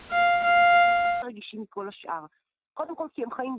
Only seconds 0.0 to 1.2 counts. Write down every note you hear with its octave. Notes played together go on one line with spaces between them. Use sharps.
F5
F5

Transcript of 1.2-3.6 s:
רגישים מכל השאר. קודם כל כי הם חיים